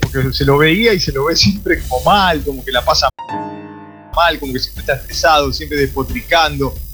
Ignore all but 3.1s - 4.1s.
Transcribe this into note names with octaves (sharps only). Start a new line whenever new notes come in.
A#5
G2 D#3 G#3 A5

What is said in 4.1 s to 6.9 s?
mal, como que siempre está estresado, siempre despotricando,